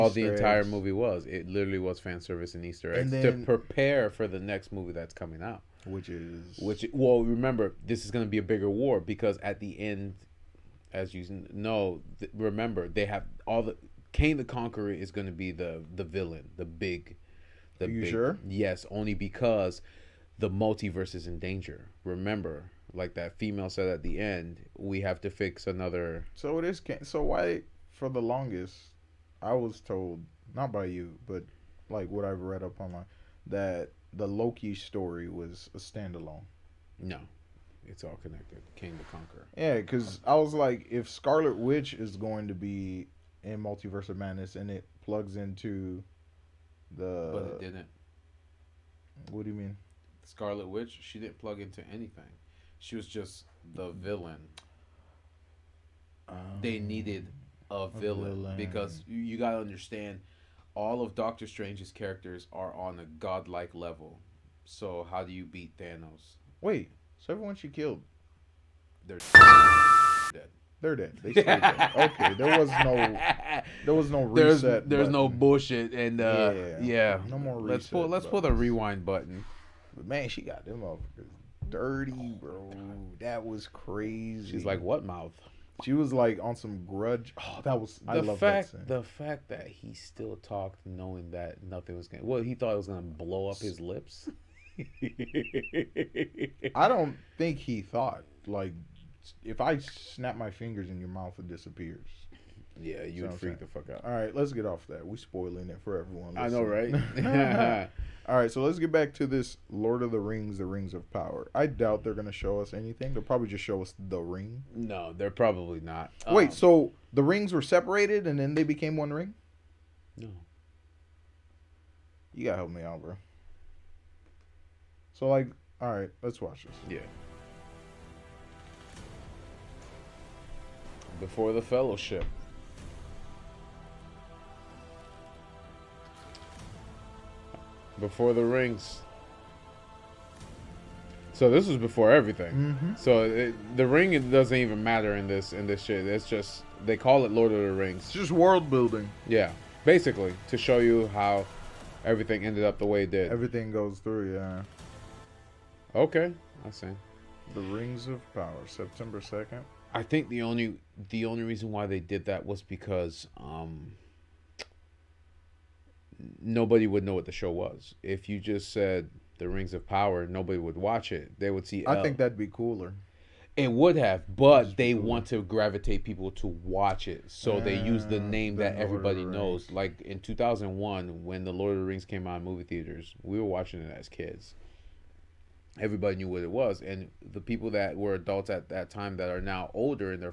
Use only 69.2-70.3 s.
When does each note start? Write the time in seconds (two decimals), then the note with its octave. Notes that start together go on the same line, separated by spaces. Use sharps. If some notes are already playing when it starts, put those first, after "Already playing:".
69.35 A6
69.41 E6
69.47 D6